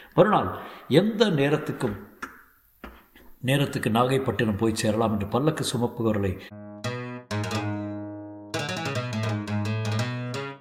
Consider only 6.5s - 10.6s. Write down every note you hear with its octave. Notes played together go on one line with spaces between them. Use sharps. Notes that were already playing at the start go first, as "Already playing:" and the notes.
Already playing: G#2
B2
G#2
F#2
A2
G#2
E3
D3
F#3
E3
C#3
B2
A2
F#2
G#2
G#2
A2
G#2
A2
B2
C#3